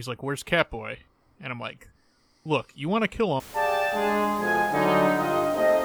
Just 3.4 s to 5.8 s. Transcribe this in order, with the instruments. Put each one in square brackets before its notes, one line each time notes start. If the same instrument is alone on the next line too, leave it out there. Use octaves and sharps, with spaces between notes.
[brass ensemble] G4 G#4 D5 F5 G5 A5
G#3 D4 G#4
B2 F3 G#3 A4 G#5
D3 F#3 G3 D#4
G2 D3 F4 G4 D#5
A3 A#3 C4 D#4 E4 D#5